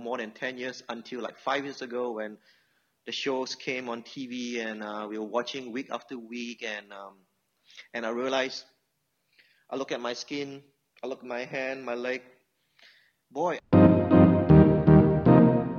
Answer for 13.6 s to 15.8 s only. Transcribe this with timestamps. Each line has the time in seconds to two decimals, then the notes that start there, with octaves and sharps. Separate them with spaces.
13.73 G2 F3 C4 D#4
14.11 G2 F3 C4 D#4
14.49 D#2 D#3 G3
14.87 D#2 D#3 G3
15.26 C3 F3 A#3 D#4